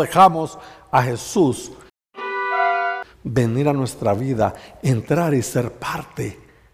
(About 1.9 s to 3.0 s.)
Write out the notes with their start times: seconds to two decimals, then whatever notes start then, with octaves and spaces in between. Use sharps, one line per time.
2.15 G4 B4
2.51 F5 F#5